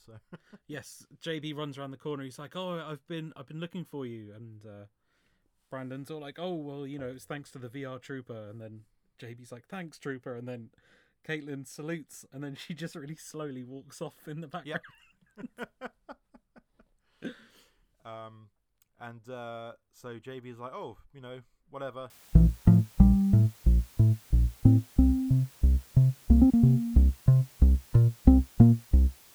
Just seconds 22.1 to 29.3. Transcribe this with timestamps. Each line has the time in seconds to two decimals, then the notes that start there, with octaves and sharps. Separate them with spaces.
22.35 A#1 E3
22.67 A2 F3
23.00 A#1 G3
23.33 A2
23.66 A#1
23.99 A2
24.32 A#1
24.65 A2 C4
24.98 C2 C4
25.30 C3
25.63 C2
25.96 C3
26.30 C2 A#3
26.42 C4
26.53 A#3
26.63 C3
26.96 C2
27.28 C3
27.62 C2
27.95 A#2
28.27 C2 C4
28.60 A#2 A#3
28.93 C2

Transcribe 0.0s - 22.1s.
So yes. JB runs around the corner. He's like, "Oh, I've been I've been looking for you," and uh, Brandon's all like, "Oh, well, you know, it's thanks to the VR trooper," and then JB's like, "Thanks, trooper," and then Caitlin salutes, and then she just really slowly walks off in the background. Yep. Um, and uh, so is like, oh, you know, whatever.